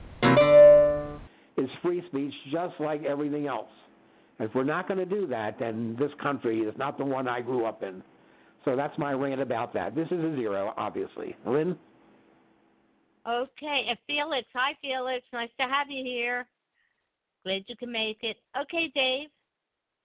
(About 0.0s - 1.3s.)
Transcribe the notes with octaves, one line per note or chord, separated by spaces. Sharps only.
C3 E3 F#3 A#3
D3 D5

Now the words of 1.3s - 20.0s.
is free speech, just like everything else. If we're not going to do that, then this country is not the one I grew up in. So that's my rant about that. This is a zero, obviously. Lynn? Okay, and Felix. Hi, Felix. Nice to have you here. Glad you can make it. Okay, Dave.